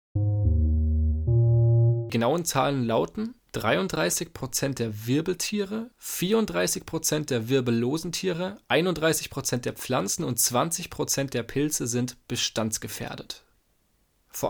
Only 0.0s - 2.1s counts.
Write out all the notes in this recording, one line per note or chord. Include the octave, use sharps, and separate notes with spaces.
G#2
D#2
A#2